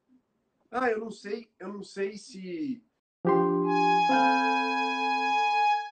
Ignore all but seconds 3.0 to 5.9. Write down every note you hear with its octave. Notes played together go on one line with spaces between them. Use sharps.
F3 D4 G4 C6
G#5
C4 A4 F5 B5 G6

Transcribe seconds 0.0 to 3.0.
Ah, eu não sei, eu não sei se.